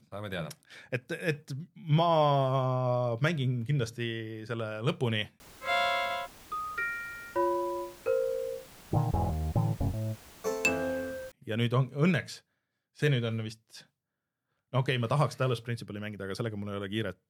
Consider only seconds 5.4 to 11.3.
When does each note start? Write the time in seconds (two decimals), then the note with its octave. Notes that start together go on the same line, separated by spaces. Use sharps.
5.63 C5 C#5 E5 F5 B5
6.52 D#6
6.78 F6 A#6 D7
7.36 F4 C#5 B5
8.06 A#4 C5
8.93 A#2 D3 D#3
9.13 E1 E2 G#2 E3
9.30 D#2
9.55 A2 D3 E3 A3
9.80 E1 F#2 A2 C#3
9.93 A2
10.44 A3 C4 A4
10.65 F2 E3 C5 E7